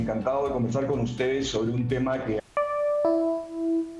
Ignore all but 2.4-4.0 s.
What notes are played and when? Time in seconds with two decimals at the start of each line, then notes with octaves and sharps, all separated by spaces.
2.57 D5
3.05 E4